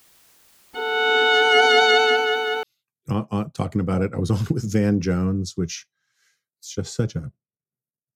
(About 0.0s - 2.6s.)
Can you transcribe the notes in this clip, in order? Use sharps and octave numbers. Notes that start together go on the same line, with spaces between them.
A4 F#5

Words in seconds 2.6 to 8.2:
uh, uh, talking about it. I was on with Van Jones, which is just such a